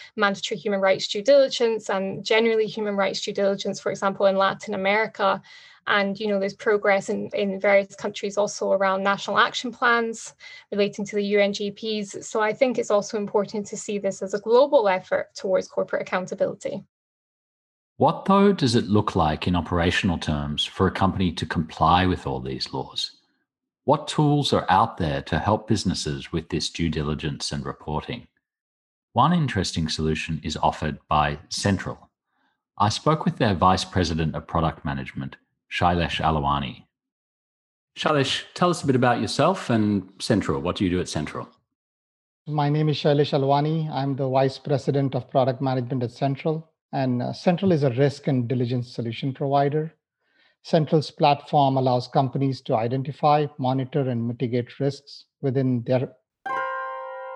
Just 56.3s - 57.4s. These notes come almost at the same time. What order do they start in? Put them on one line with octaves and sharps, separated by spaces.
G5 C5 B5 A#4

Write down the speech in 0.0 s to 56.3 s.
mandatory human rights due diligence and generally human rights due diligence, for example, in Latin America. And you know, there's progress in, in various countries also around national action plans relating to the UNGPs. So I think it's also important to see this as a global effort towards corporate accountability. What, though, does it look like in operational terms for a company to comply with all these laws? What tools are out there to help businesses with this due diligence and reporting? One interesting solution is offered by Central. I spoke with their Vice President of Product Management, Shailesh Alawani. Shailesh, tell us a bit about yourself and Central. What do you do at Central? My name is Shailesh Alwani. I'm the Vice President of Product Management at Central. And uh, Central is a risk and diligence solution provider Central's platform allows companies to identify, monitor, and mitigate risks within their